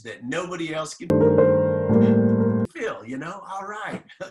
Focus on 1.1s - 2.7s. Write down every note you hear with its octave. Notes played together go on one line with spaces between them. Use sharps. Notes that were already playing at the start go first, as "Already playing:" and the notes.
Already playing: G2 D#3 A3 C5
A#4
C5
A2 G3 A#3
A#4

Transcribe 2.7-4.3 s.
fill. You know, all right,